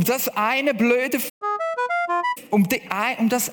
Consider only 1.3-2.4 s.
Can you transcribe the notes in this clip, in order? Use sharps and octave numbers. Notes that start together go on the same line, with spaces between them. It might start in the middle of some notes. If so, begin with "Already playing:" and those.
G#4
E5
B4
F5
F4
B5